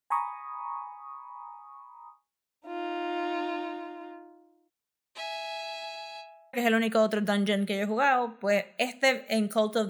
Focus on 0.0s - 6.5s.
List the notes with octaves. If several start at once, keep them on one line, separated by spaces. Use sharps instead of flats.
G#5 A#5 B5 C#6 D#6
D#4 F4
E5 G#5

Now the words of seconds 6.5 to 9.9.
Que es el único otro dungeon que yo he jugado, pues este en Cult of